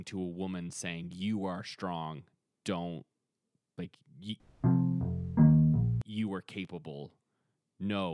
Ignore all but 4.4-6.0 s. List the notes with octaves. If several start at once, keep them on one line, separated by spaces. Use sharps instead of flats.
C3 F3
F1
D#2 D#3 A#3
A#1